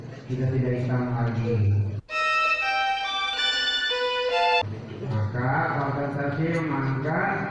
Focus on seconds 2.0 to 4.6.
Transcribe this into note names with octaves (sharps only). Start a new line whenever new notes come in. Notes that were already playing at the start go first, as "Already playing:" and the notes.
D#5 E6
G5
D6
F#6 A6
B4
F5 A5